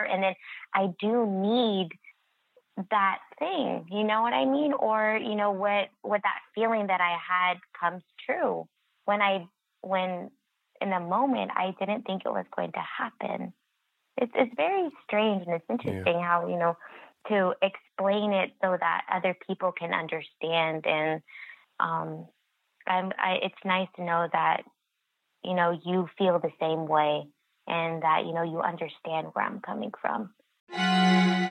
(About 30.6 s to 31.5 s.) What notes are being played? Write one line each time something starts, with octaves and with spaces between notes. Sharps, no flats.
F#3 F4 G#4 F#5 B6